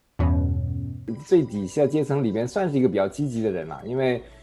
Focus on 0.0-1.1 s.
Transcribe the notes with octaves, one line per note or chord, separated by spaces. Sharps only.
E2 G2 B2 C#4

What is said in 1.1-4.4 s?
最底下阶层里边算是一个比较积极的人了，因为